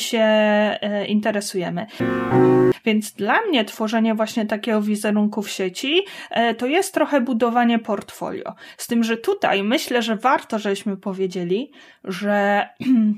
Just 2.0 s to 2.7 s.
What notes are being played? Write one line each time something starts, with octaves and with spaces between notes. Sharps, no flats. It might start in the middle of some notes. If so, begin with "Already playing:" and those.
Already playing: A#2 F#3 C4
C3 D#3 F#3 C4 F#4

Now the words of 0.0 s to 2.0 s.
się e, interesujemy.